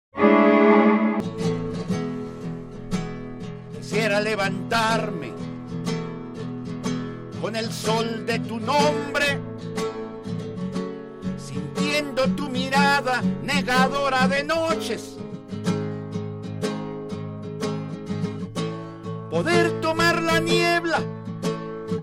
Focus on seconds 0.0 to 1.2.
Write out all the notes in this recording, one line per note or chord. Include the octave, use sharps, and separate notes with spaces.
G#3 A3 D4 E4 G#4 C#5